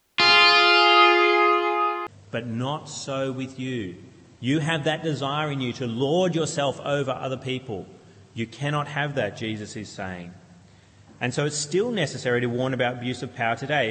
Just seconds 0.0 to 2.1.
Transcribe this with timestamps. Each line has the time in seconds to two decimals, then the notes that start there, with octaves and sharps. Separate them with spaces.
0.20 F4 G#4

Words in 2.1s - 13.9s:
But not so with you. You have that desire in you to lord yourself over other people. You cannot have that, Jesus is saying. And so it's still necessary to warn about abuse of power today.